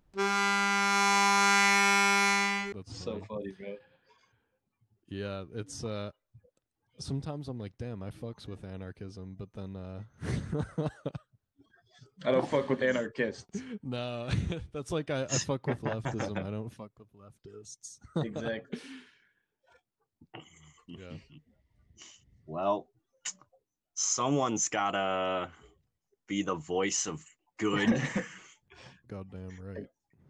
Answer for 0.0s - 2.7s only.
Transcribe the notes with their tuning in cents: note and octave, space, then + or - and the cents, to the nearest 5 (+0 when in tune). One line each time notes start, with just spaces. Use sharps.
G3 +30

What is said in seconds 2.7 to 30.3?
That's so funny. funny, bro. Yeah, it's uh sometimes I'm like, damn, I fucks with anarchism, but then uh I don't fuck with anarchists. no, that's like I, I fuck with leftism. I don't fuck with leftists. Exactly. Yeah. Well, someone's gotta be the voice of good. Goddamn right.